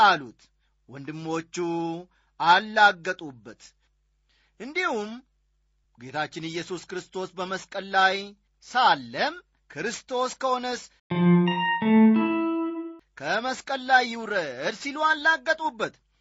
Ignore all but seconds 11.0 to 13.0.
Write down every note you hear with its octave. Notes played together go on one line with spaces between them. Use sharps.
F3
A#5
A3
E4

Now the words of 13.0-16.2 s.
ከመስቀል ላይ ይውረድ ሲሉ አላገጡበት።